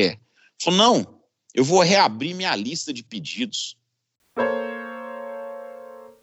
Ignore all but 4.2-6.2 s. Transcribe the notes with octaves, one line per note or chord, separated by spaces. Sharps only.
A#3 A4 C5 C#5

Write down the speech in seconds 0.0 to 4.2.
Ele falou: não, eu vou reabrir minha lista de pedidos.